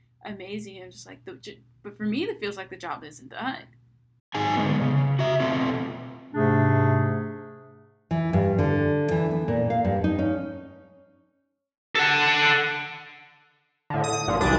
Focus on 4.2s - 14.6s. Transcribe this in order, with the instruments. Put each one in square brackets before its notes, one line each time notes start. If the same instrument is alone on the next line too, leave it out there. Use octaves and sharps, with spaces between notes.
[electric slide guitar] G#2 D#3 F#3 D#4 G#4 G#5
D3 G#3 B3
C#3
F#4 E5
B2 A3 C4 F4
[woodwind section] G#2 C3 A3 D4 G#4
[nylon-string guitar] E3
G2
D3
E3
B3
A#2
F5
G2
D#4
C#4
[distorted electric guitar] A4 F#5
[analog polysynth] A2 D3
D#6
A1 G2 A#2 F3
C2 F#2 E3 D4 D#6 D7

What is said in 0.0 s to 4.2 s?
amazing. I'm just like the, but for me, it feels like the job isn't done.